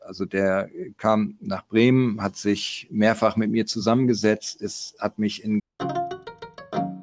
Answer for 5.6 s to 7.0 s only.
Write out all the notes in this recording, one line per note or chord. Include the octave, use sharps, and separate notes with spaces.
C#3 F3 C4 F#4
D#4
F4
F#4
A#4
A#4
C#5
G#2 D#3 F#3 A#3 C#4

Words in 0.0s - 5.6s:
Also der kam nach Bremen, hat sich mehrfach mit mir zusammengesetzt, ist, hat mich in